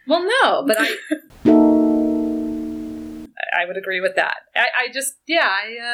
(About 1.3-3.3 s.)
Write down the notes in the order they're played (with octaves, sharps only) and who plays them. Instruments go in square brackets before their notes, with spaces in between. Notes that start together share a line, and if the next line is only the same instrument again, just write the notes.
[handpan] A#3 D#4 F#4 A4 E5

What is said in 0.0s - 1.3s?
Well, no, but I